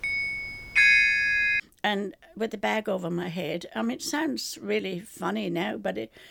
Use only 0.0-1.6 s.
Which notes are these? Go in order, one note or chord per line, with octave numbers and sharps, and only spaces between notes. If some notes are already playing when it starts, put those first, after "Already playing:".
C#7
G#6 A6 C7 C#7 D#7